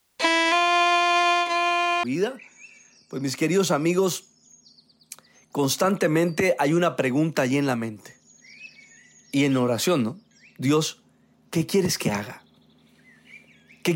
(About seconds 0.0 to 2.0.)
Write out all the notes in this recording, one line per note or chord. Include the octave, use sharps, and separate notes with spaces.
E4
F4
F4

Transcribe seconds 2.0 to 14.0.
vida, pues mis queridos amigos, constantemente hay una pregunta allí en la mente. Y en oración, ¿no? Dios, ¿qué quieres que haga? ¿Qué